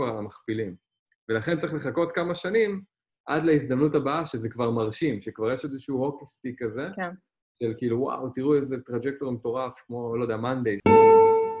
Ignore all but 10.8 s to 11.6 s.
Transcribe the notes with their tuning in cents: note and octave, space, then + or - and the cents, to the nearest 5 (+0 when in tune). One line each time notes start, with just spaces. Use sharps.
A4 +25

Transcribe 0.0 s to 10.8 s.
על המכפילים. ולכן צריך לחכות כמה שנים עד להזדמנות הבאה, שזה כבר מרשים, שכבר יש איזשהו hockey stick כזה, כן. של כאילו, וואו, תראו איזה trajectory מטורף, כמו, לא יודע, monday,